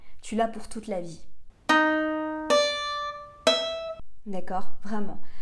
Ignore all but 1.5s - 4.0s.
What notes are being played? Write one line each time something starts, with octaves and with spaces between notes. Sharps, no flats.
D#4
D5
E5